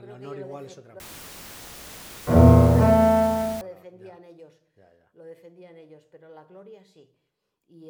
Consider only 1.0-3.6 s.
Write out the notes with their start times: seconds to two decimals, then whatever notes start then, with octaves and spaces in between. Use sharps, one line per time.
2.28 E2 A#2
2.79 A3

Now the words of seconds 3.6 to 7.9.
palabra, defendían ya. ellos. Ya, ya. Lo defendían ellos, pero la gloria sí. Y